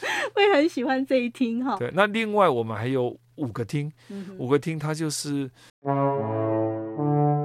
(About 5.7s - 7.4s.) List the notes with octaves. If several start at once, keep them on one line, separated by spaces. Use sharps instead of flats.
C#3
A2
D3